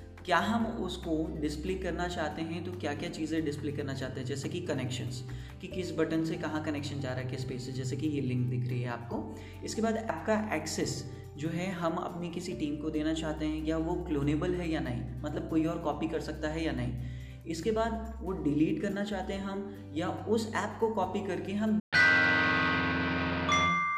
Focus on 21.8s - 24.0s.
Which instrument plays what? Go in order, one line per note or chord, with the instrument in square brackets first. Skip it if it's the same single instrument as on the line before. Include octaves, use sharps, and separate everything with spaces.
[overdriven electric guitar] F2 D#3 [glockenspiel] F#6 G6 B6
[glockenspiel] D6 C7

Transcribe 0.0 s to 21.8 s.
क्या हम उसको डिस्प्ले करना चाहते हैं तो क्या क्या चीज़ें डिस्प्ले करना चाहते हैं? जैसे कि कनेक्शंस कि किस बटन से कहाँ कनेक्शन जा रहा है, किस पेज से? जैसे कि ये लिंक दिख रही है आपको। इसके बाद आपका एक्सेस जो है, हम अपनी किसी टीम को देना चाहते हैं, या वो क्लोनेबल है या नहीं? मतलब कोई और कॉपी कर सकता है या नहीं? इसके बाद वो डिलीट करना चाहते हैं हम, या उस ऐप को कॉपी करके हम